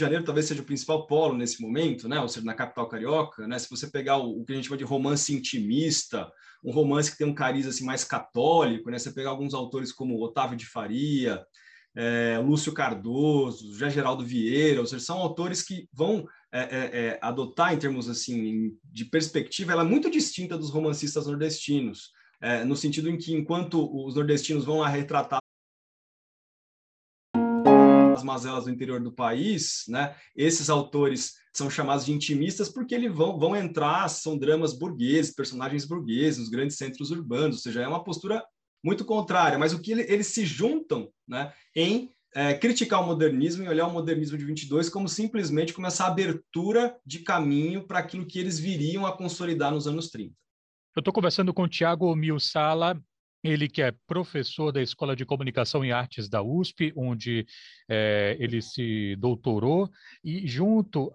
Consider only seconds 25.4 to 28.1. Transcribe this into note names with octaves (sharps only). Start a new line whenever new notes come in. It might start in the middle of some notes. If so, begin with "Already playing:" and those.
A#3
C#3 G#3 G#5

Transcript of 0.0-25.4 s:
Janeiro talvez seja o principal polo nesse momento, né? ou seja, na capital carioca, né? se você pegar o, o, que a gente chama de romance intimista, um romance que tem um cariz assim, mais católico, né? você pegar alguns autores como Otávio de Faria, é, Lúcio Cardoso, José Geraldo Vieira, ou seja, são autores que vão é, é, é, adotar, em termos assim, de perspectiva, ela é muito distinta dos romancistas nordestinos. É, no sentido em que, enquanto os nordestinos vão lá retratar